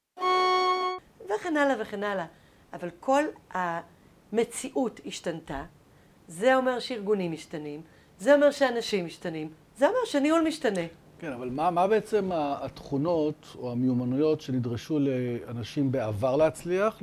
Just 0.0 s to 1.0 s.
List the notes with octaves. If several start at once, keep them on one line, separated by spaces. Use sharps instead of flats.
F#4 C#6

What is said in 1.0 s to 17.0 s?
וכן הלאה וכן הלאה. אבל כל המציאות השתנתה, זה אומר שארגונים משתנים, זה אומר שאנשים משתנים, זה אומר שניהול משתנה. כן, אבל מה, מה בעצם התכונות או המיומנויות שנדרשו לאנשים בעבר להצליח,